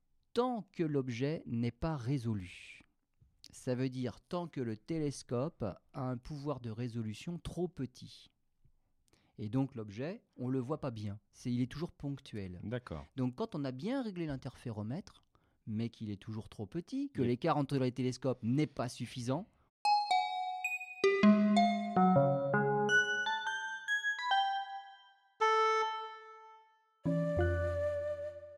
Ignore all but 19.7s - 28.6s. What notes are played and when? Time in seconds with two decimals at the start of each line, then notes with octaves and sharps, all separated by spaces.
19.85 G#5
20.11 F#5
20.64 D#7
21.04 G4
21.23 G#3
21.57 F5
21.97 F#3
22.16 C#3
22.54 G#3
22.89 F#6
23.26 A5
23.47 G6
23.88 G#6
24.19 B5
24.31 G5
25.41 A4
27.06 E3 C#4 D5
27.37 F2 F4 F#6